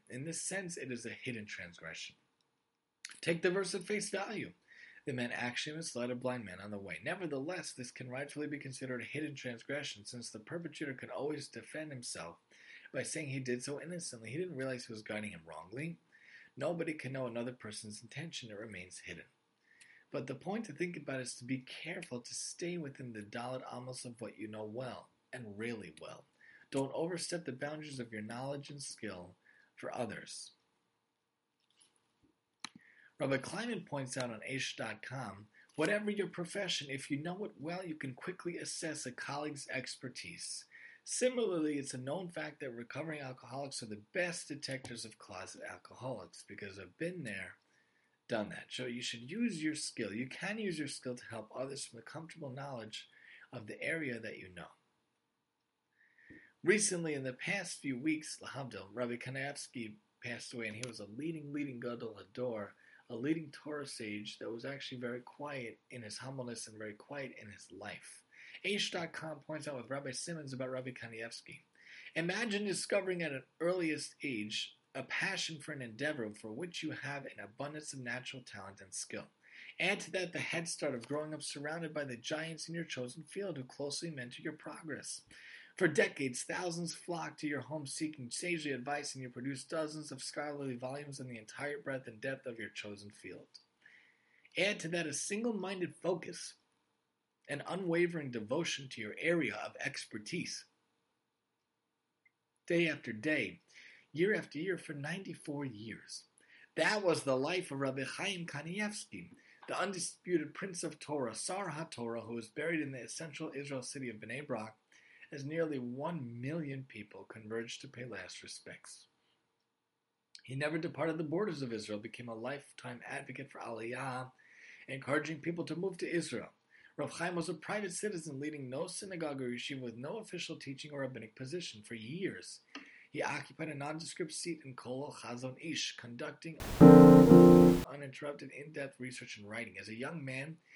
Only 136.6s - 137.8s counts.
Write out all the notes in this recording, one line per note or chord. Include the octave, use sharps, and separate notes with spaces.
D3 F3 C4 F4 A#4
D3 F3 C4 F4 A#4